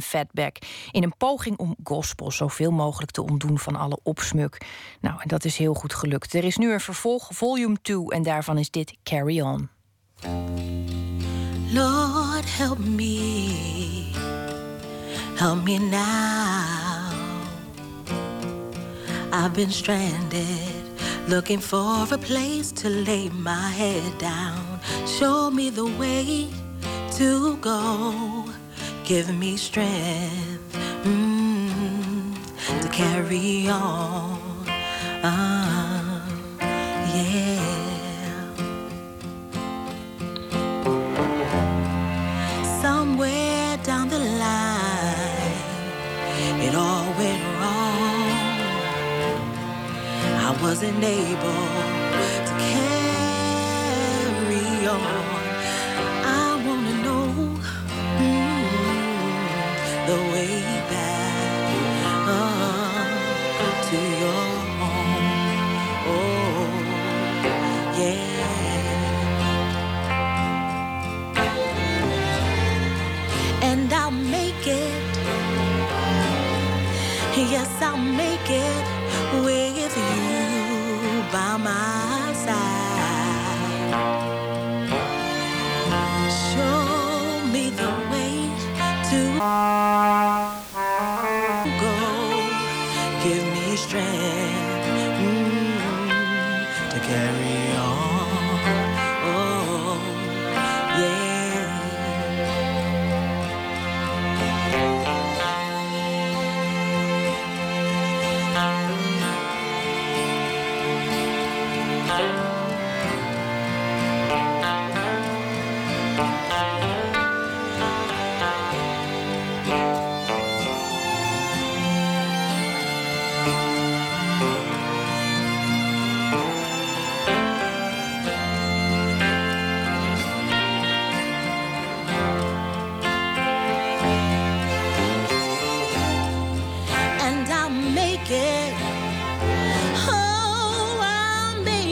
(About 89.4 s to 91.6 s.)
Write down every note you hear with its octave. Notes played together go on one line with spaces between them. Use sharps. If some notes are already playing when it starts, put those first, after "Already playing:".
Already playing: G#3
G3
G#3
A#3
A3
A3
G#3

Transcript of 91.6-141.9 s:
go. Give me strength mm, to carry on.